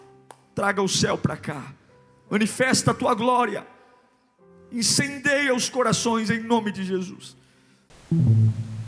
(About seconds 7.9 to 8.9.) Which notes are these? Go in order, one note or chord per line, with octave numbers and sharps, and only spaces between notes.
E3
B2
A2